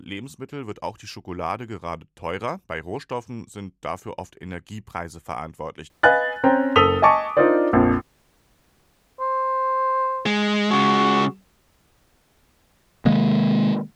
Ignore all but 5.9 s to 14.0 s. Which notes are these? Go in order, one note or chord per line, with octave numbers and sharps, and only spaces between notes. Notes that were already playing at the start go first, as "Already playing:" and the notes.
B4 D#5 F5 G#5 F#6 A6
C4 C#4 C5 G5 A#5
F#1 A4 D#6 B6 F7 G7
D#5 G#5 A5 C#6 D6
D4 D#4 F4 A#4 C5 D5
A#1 F2
C5
G#3
C#3 G#3 F#4
C3 D#3 G#3 A#3